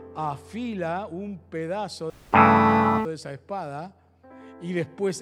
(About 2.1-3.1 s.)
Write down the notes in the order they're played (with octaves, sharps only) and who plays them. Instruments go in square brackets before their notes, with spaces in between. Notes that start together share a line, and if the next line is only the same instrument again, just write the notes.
[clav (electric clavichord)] G2 C#3 E3 [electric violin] A3